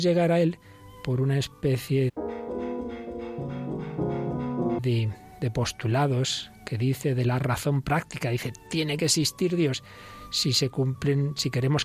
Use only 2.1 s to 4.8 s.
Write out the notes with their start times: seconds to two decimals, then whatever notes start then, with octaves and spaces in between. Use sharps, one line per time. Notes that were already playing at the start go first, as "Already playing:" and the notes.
2.16 A#3 D#4 G#4 B4
2.47 G#3 B3 F4 G#4 B4
2.77 A#3 C#4 F4
3.07 A#3 F4 B4
3.38 C#3 F#3 B3
3.67 D#3 G#3 D#4 F#4
3.98 C#3 F3 G#3 B3 D#4
4.27 C#3 G#3 B3
4.57 A#2 F3 B3 F#4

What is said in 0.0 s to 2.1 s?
llegar a Él por una especie